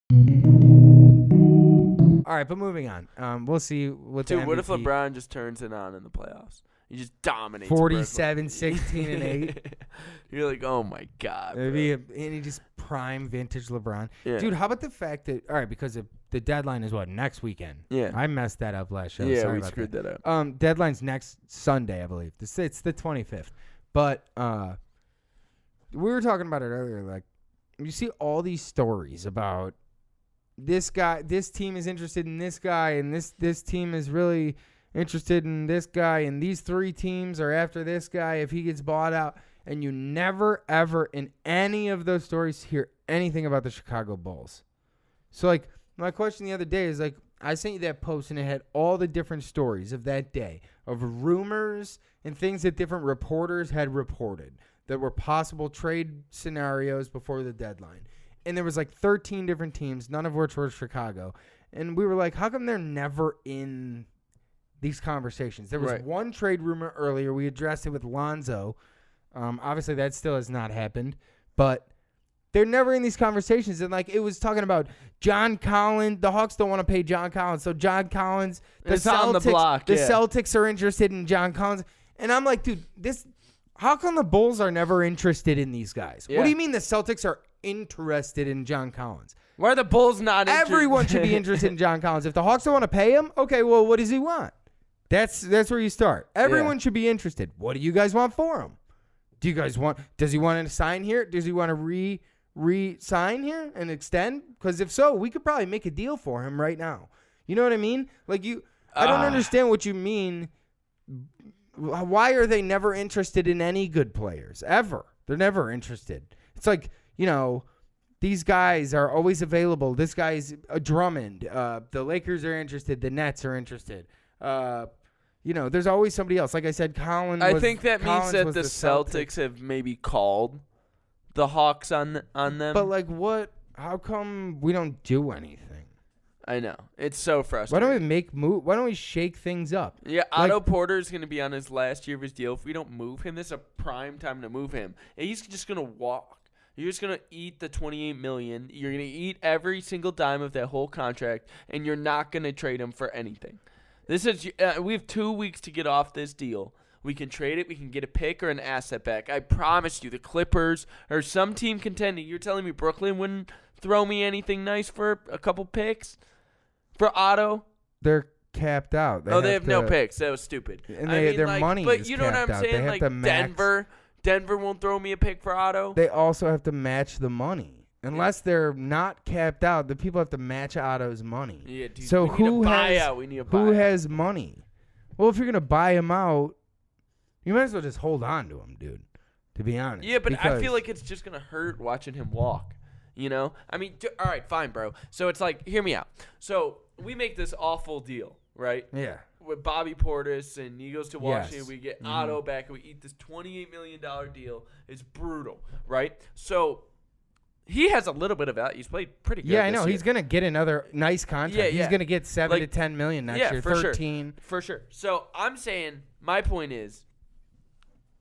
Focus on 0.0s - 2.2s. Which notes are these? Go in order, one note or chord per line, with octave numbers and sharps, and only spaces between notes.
B2
C#3
B2 D#3
B2 D#3
D#3 F#3
C#3 E3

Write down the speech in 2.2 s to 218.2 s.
All right, but moving on. Um, we'll see what the Dude, what if LeBron just turns it on in the playoffs? He just dominates. Brooklyn. 47, 16, and 8. You're like, oh my god. bro. Maybe a, and he just prime vintage LeBron. Yeah. Dude, how about the fact that all right, because of, the deadline is what next weekend. Yeah. I messed that up last show. Yeah, Sorry we screwed that up. Um, deadline's next Sunday, I believe. This it's the 25th. But uh, we were talking about it earlier. Like, you see all these stories about this guy. This team is interested in this guy, and this this team is really interested in this guy, and these three teams are after this guy if he gets bought out. And you never ever in any of those stories hear anything about the Chicago Bulls. So like my question the other day is like I sent you that post and it had all the different stories of that day of rumors and things that different reporters had reported that were possible trade scenarios before the deadline. And there was like 13 different teams, none of which were Chicago. And we were like, how come they're never in these conversations? There was Right. one trade rumor earlier. We addressed it with Lonzo. Um, obviously, that still has not happened, but they're never in these conversations. And like it was talking about John Collins, the Hawks don't want to pay John Collins, so John Collins, the It's Celtics, on the block, the. Celtics are interested in John Collins, and I'm like, dude, this. How come the Bulls are never interested in these guys? What do you mean the Celtics are interested in John Collins? Why are the Bulls not? Everyone should be interested in John Collins. If the Hawks don't want to pay him, okay, well, what does he want? That's that's where you start. Everyone Yeah. should be interested. What do you guys want for him? Do you guys want? Does he want to sign here? Does he want to re re sign here and extend? Because if so, we could probably make a deal for him right now. You know what I mean? Like you, I don't Ah. understand what you mean. Why are they never interested in any good players ever? They're never interested. It's like you know. These guys are always available. This guy's a Drummond. Uh, the Lakers are interested. The Nets are interested. Uh, you know, there's always somebody else. Like I said, Colin. I was- think that Collins means that was the, Celtics. Celtics have maybe called the Hawks on on them. But like, what? How come we don't do anything? I know it's so frustrating. Why frustrating. don't we make move? Why don't we shake things up? Yeah, Like- Otto Porter is going to be on his last year of his deal. If we don't move him, this is a prime time to move him. And he's just going to walk. You're just going to eat the 28 million. You're going to eat every single dime of that whole contract, and you're not going to trade him for anything. This is uh, we have two weeks to get off this deal. We can trade it. We can get a pick or an asset back. I promise you, the Clippers or some team contending. You're telling me Brooklyn wouldn't throw me anything nice for a couple picks for Otto? They're capped out. oh, they have no picks. That was stupid. And I they- mean, their like, money But you know what I'm out. Saying? Like Denver, Denver won't throw me a pick for Otto. They also have to match the money. Unless they're not capped out, the people have to match Otto's money. Yeah, dude, so we need a who has. We need a who has money? Well, if you're gonna buy him out, you might as well just hold on to him, dude. To be honest. Yeah, but I feel like it's just gonna hurt watching him walk. You know, I mean, d- all right, fine, bro. So it's like, hear me out. So we make this awful deal, right? yeah. With Bobby Portis and he goes to Washington, Yes. we get Mm-hmm. Otto back, and we eat this twenty-eight million dollar deal. It's brutal, right? So he has a little bit of value. He's played pretty good. Yeah, I this know. year. He's gonna get another nice contract. Yeah, He's yeah. gonna get seven Like- to ten million next yeah, year. for Thirteen. sure, for sure. So I'm saying my point is,